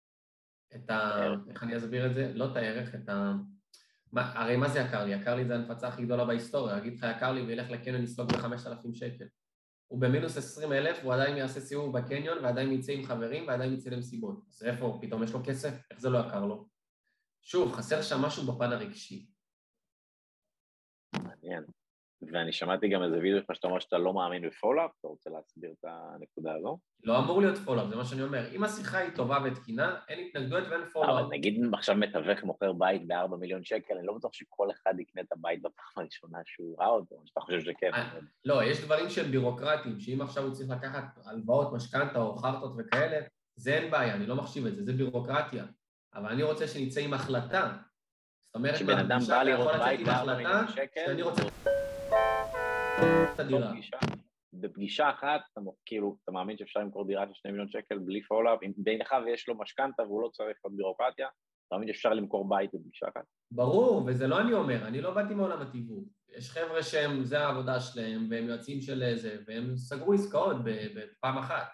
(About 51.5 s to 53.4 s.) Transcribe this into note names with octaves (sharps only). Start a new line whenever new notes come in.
C#5
A4 C5 E5 G5
A4 B4 F#5
G2 E3